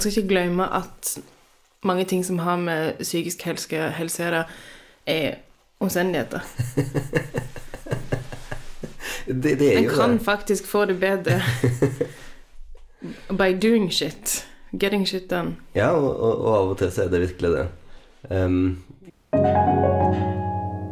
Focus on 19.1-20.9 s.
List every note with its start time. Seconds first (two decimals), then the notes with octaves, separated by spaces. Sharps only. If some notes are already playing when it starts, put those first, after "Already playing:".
19.33 F#2 C#3 G#3 D#5
19.44 F#5
19.55 G#5
19.66 F#2 C#3 G#3 F#5
19.83 C#5
20.00 G#2 F#3 G#5